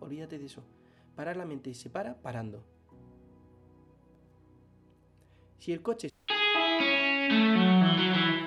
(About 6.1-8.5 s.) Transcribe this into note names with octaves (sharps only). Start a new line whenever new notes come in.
G#4
E4
C#4
A3
F#3
E3
F#3
E3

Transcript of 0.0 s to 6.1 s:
olvídate de eso. Parar la mente se para parando. Si el coche